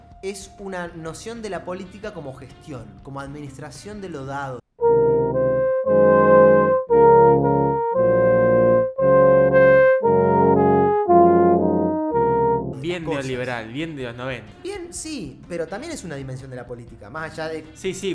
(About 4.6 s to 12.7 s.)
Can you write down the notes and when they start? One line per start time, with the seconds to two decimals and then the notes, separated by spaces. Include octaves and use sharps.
4.81 C#2 C3 D#3 A#4
5.33 C5
5.86 F#2 D#3 G#3 C5
6.89 C#2 C#3 F3 A#4
7.43 A#4
7.94 A#1 A#2 F#3 C5
8.98 C#2 C#3 F#3 C5
9.50 C5
10.03 F#2 C#3 G#3 A#4
10.55 G#4
11.07 F#2 F3 G#3 F4
11.59 D#4
12.11 C#2 C3 F3 A#4